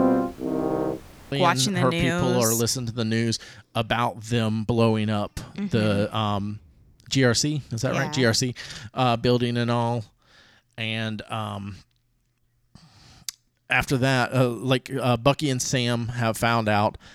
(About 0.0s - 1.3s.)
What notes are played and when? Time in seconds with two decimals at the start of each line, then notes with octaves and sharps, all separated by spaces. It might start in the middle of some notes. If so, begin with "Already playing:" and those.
Already playing: B2 G3 C4 F4
0.39 C2 C3 D#3